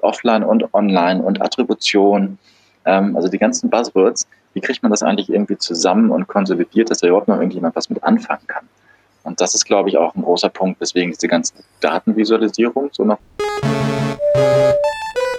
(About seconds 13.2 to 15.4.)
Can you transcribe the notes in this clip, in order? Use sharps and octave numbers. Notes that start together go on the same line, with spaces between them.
G#4
C#3 A3
D5
C3 G#4
A5
B4 C5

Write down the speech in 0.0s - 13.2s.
Offline und Online und Attribution, ähm, also die ganzen Buzzwords, wie kriegt man das eigentlich irgendwie zusammen und konsolidiert, dass da überhaupt noch irgendjemand was mit anfangen kann? Und das ist, glaube ich, auch ein großer Punkt, weswegen diese ganze Datenvisualisierung so nach